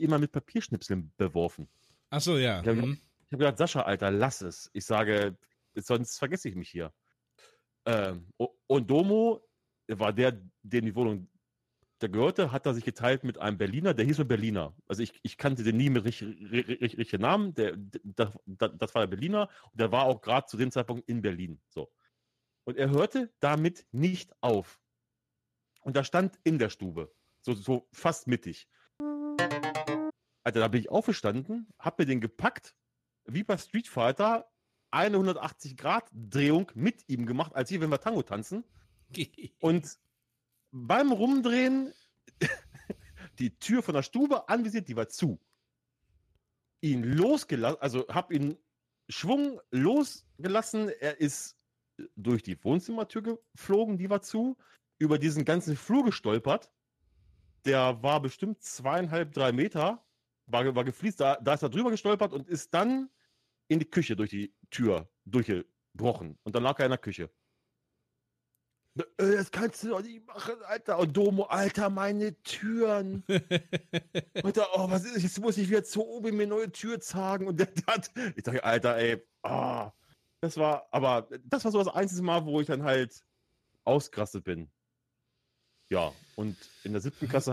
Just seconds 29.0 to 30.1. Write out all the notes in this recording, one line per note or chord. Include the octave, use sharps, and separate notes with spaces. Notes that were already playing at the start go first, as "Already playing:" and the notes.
Already playing: D4
F3
D3
D#3
D#3
D3 D#4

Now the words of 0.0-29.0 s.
immer mit Papierschnipseln beworfen. Ach so, ja. Mhm. Ich habe gesagt, Sascha, Alter, lass es. Ich sage, sonst vergesse ich mich hier. Ähm, und Domo war der, dem die Wohnung der gehörte, hat er sich geteilt mit einem Berliner, der hieß nur Berliner. Also ich, ich kannte den nie mit richtigen richtig, richtig Namen. Der, der, das war der Berliner und der war auch gerade zu dem Zeitpunkt in Berlin. So. Und er hörte damit nicht auf. Und da stand in der Stube, so, so fast mittig.